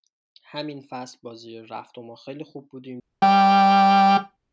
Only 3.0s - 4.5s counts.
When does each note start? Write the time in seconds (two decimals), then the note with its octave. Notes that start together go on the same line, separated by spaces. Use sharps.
3.22 G3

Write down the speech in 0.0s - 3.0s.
همین فصل بازی رفت و ما خیلی خوب بودیم.